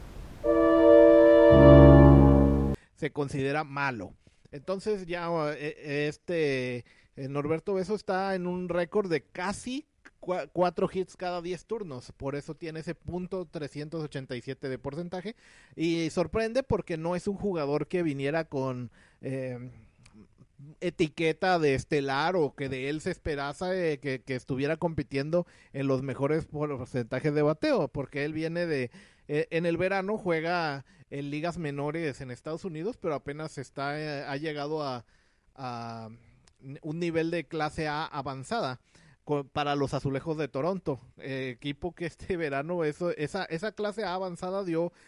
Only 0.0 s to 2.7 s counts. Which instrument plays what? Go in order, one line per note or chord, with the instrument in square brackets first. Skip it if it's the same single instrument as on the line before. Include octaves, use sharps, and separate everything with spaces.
[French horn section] E4 A#4 D5
[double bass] C#2